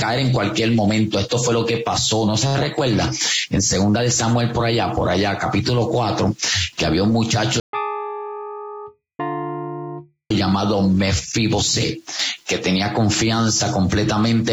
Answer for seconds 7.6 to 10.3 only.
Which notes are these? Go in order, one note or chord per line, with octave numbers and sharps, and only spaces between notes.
G#4 A5 D6 D#6
D3 F4 A#5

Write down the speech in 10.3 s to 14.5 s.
llamado Mefibosé, que tenía confianza completamente